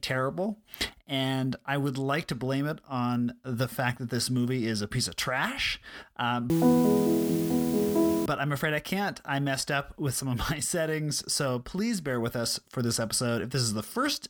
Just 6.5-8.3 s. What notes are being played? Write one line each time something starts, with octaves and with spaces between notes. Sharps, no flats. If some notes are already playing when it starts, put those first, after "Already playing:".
Already playing: E3
B3
G#3
E4
E3
B3
G#3
E4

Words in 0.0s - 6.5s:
terrible, and I would like to blame it on the fact that this movie is a piece of trash, um,